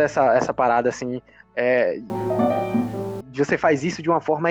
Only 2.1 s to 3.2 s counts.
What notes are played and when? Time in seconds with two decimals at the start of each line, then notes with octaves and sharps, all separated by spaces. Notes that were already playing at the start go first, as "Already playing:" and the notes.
Already playing: A2 F#3 G5 A#5
2.20 F#3
2.30 D#5
2.39 A2 D5 F#5
2.50 D#5 G5
2.56 F#3
2.74 A2
2.93 G3